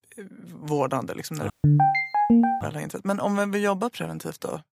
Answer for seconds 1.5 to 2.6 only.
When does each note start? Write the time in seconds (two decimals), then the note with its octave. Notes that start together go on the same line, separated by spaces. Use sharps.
1.64 D3
1.80 G5
1.95 C7
2.14 G#5
2.30 A#3
2.43 G5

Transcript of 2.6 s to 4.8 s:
det väl har inträtt. Men om vi jobbar preventivt då?